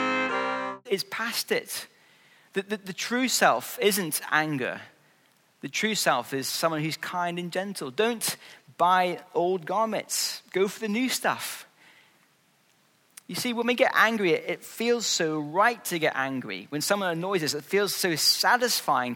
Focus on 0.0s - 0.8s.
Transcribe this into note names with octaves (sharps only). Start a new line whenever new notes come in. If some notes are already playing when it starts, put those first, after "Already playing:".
Already playing: G#2 F3 C4
C3 G3 C4 A#4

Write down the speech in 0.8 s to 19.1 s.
it's past it. The, the, the true self isn't anger. The true self is someone who's kind and gentle. Don't buy old garments, go for the new stuff. You see, when we get angry, it feels so right to get angry. When someone annoys us, it feels so satisfying